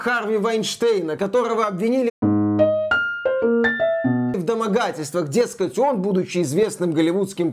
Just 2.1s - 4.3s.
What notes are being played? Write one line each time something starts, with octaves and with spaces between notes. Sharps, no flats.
G#2
D#5
F6
C5
A#3
A6
E5
B2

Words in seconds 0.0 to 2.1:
Харви Вайнштейна, которого обвинили